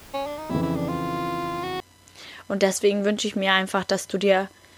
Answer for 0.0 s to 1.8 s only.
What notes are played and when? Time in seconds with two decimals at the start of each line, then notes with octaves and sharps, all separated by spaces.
0.14 C#4
0.26 D4
0.38 D#4
0.50 F2 C#3 E3 E4
0.62 E4
0.76 D4
0.88 F4
1.63 F#4